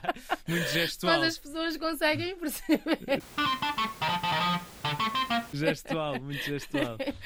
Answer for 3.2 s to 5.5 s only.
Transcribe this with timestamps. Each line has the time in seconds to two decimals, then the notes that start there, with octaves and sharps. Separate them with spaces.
3.38 D4
3.46 C4
3.63 D4
3.78 A3
4.02 D#3
4.09 F3
4.23 F3
4.32 D#3
4.40 F3
4.85 D3
5.00 A3
5.15 C4
5.30 A#3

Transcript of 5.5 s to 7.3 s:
Gestual, muito gestual.